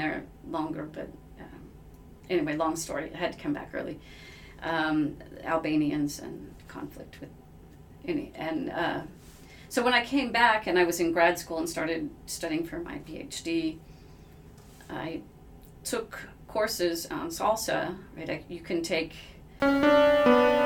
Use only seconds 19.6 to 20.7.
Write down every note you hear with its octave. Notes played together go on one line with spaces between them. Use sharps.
C#4
D4
B3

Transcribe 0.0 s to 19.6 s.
there longer, but um, anyway, long story. I had to come back early. Um, Albanians and conflict with any and. Uh, so when I came back and I was in grad school and started studying for my PhD, I took courses on salsa. Right, I, you can take,